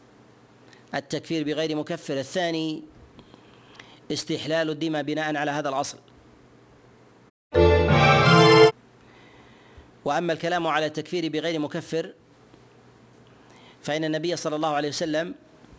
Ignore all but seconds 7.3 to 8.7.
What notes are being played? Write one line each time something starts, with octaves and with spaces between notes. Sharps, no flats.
E2 D4 F4 A4 B4
A#2 D3 G#3 C#5 G5 D6 E6
C3 E3 A4 F5 C6 F6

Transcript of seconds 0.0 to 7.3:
التكفير بغير مكفر. الثاني استحلال الدماء بناء على هذا الأصل.